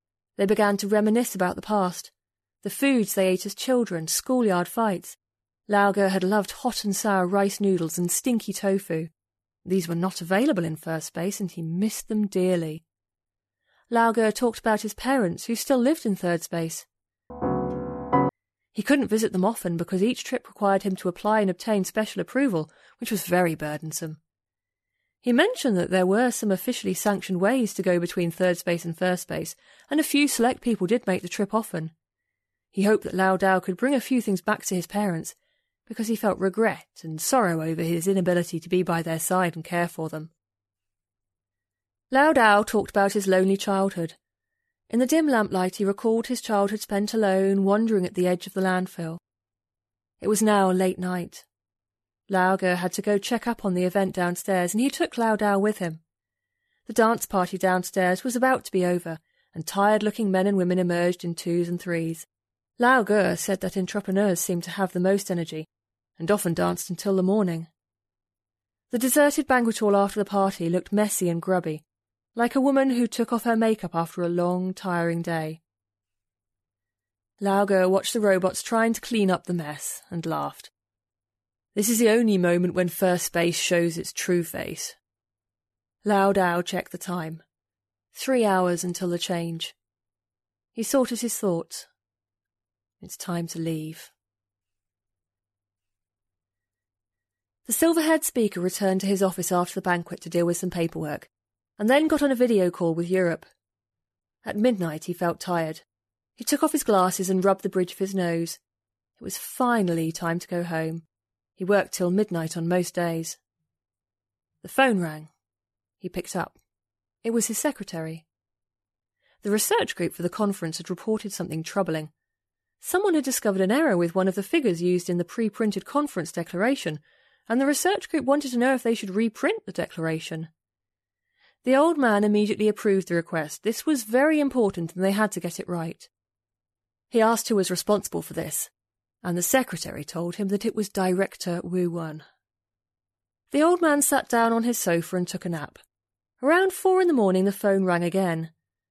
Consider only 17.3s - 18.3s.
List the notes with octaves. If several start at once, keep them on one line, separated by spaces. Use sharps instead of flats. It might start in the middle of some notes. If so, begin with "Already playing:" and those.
Already playing: D2 B3
D2 C#3 F#3 B3
C#3 F#3 B3 B5